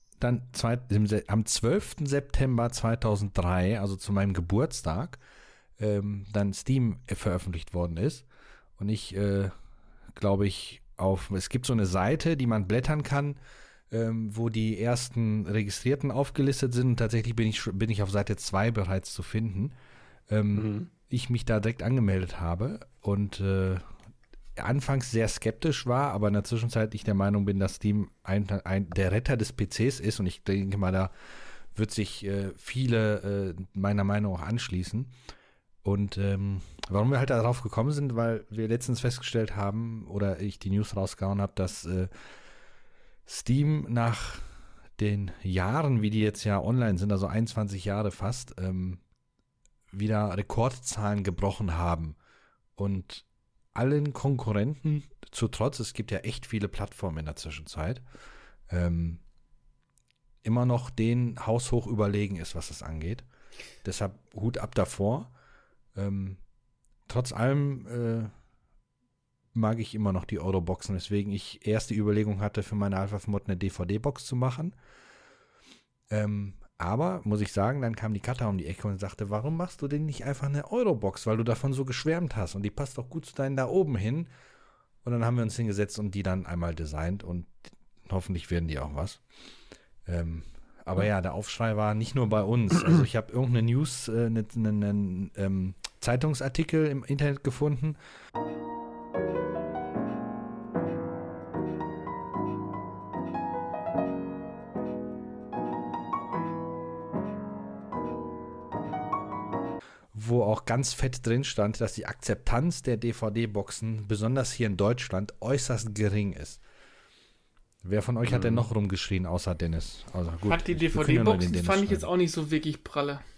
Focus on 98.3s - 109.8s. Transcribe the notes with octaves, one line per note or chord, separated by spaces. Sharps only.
A#1 A#2 A#3 D#4 A#5
D#2 D#3 F#3 A#3 C#5
B4
E5
F#5
B1 A#2 G#3 C#4 E4
G#1 F#2 E3 B3
D#2 D#3 F#3 A#5
A#5
B5
G#1 G#2 D#3 F#3 C#4 B5
B5
F#2 E3 B3 E4 A#5
G#5
B4
D#5
E5
C#2 C#3 F#3 A#3 D#5
E2 B2 G#3 B3 D#4
A#2 F#3 B3 D#4 G#5
A#5
A#5
C#6
G#2 E3 B3 B5
F#1 F#2 C#3 G#3 C#4
E2 B2 A#3 D#4 B5
A#1 G#2 D#3 G#3 A#5
F#5
C#6
B5
B1 A#2 A#3 C#4 E4 A#5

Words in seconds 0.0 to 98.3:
dann zwei, am 12. September 2003, also zu meinem Geburtstag, ähm, dann Steam veröffentlicht worden ist. Und ich, äh, glaube ich, auf, es gibt so eine Seite, die man blättern kann, ähm, wo die ersten Registrierten aufgelistet sind. Und tatsächlich bin ich, bin ich auf Seite 2 bereits zu finden. Ähm, mhm. Ich mich da direkt angemeldet habe und äh, anfangs sehr skeptisch war, aber in der Zwischenzeit ich der Meinung bin, dass Steam ein, ein, der Retter des PCs ist und ich denke mal, da wird sich äh, viele äh, meiner Meinung nach anschließen. Und ähm, warum wir halt darauf gekommen sind, weil wir letztens festgestellt haben oder ich die News rausgehauen habe, dass äh, Steam nach den Jahren, wie die jetzt ja online sind, also 21 Jahre fast, ähm, wieder Rekordzahlen gebrochen haben. Und allen Konkurrenten zu Trotz, es gibt ja echt viele Plattformen in der Zwischenzeit, ähm, immer noch den haushoch überlegen ist, was das angeht. Deshalb Hut ab davor. Ähm, trotz allem äh, mag ich immer noch die Euroboxen, weswegen ich erst die Überlegung hatte, für meine Alpha Mod eine DVD-Box zu machen. Ähm, aber, muss ich sagen, dann kam die Katha um die Ecke und sagte, warum machst du denn nicht einfach eine Eurobox, weil du davon so geschwärmt hast und die passt doch gut zu deinen da oben hin. Und dann haben wir uns hingesetzt und die dann einmal designt und hoffentlich werden die auch was. Ähm, aber ja, der Aufschrei war nicht nur bei uns. Also ich habe irgendeine News, äh, einen, einen ähm, Zeitungsartikel im Internet gefunden,